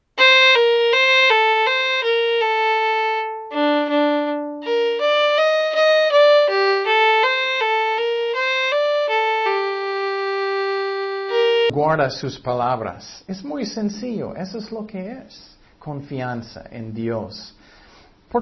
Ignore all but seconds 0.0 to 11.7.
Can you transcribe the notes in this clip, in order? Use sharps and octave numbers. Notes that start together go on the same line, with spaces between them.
C5
A#4
C5
A4
C5
A#4
A4
D4
D4
A#4
D5
D#5
D#5
D5
G4
A4
C5
A4
A#4
C5
D5
A4
G4
A#4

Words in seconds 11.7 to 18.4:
guarda sus palabras. Es muy sencillo. Eso es lo que es. Confianza en Dios. ¿Por